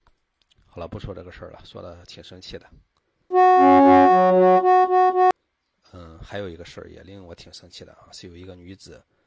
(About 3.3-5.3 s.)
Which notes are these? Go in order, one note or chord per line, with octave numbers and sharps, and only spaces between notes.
F#4
C#4
F#4
F#3
F#4
F#4
F#4
F#4